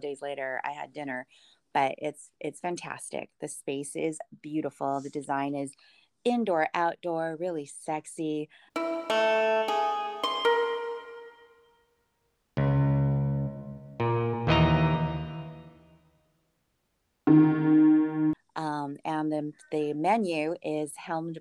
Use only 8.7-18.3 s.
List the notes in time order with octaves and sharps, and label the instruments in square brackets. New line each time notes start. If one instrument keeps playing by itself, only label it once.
[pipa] E4
A3
G#4
C6
A#4
[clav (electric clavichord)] C#2
A#2
D#2 E3 D#5 A#5
[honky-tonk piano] D#3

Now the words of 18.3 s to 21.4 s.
Um, and the, the menu is helmed